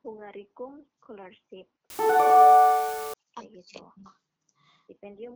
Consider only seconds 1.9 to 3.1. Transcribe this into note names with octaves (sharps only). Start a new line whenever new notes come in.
A4
F#5
D5
D5